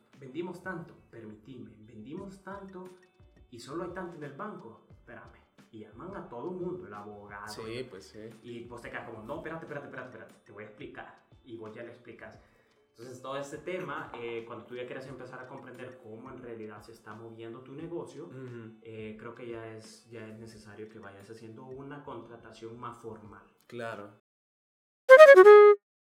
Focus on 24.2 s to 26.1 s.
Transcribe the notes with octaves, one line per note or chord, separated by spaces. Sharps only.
C5
D#5
C#5
F#4
G#4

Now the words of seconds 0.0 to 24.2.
Vendimos tanto, permitime, vendimos tanto y solo hay tanto en el banco, espérame. Y llaman a todo el mundo, el abogado. Sí, pues sí. Y vos te quedas como, no, espérate, espérate, espérate, espérate, te voy a explicar. Y vos ya le explicas. Entonces, todo este tema, eh, cuando tú ya quieres empezar a comprender cómo en realidad se está moviendo tu negocio, Ujú. eh, creo que ya es, ya es necesario que vayas haciendo una contratación más formal. Claro.